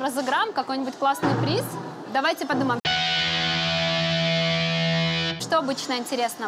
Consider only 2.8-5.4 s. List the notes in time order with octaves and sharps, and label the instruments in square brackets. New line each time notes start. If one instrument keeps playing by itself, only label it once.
[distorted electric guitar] E3 F#5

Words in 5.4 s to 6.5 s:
что обычно интересно